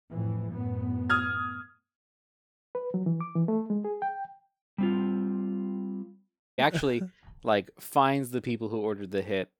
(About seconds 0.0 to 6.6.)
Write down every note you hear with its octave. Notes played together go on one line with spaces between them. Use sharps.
F2 A2 E3
F#2 A2 B3
D#6 F6 G#6
B4
F#3
E3
D6
E3
A3
G#3
G#4
G5
G3 C4 F4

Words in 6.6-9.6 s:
actually like finds the people who ordered the hit